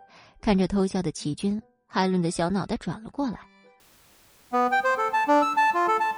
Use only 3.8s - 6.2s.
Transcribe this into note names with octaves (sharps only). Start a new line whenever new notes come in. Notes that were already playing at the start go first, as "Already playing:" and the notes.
B3
G5
C5
A4
A5
D4
E6
A5
F4
A4
A5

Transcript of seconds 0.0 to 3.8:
看着偷笑的齐军，哈伦的小脑袋转了过来。